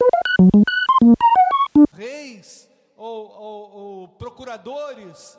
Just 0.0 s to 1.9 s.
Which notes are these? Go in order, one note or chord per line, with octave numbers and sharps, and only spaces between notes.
B4
F5
F#6
F#3
G#3
F#6
C6
A#3
A#5
F#5
C#6
D4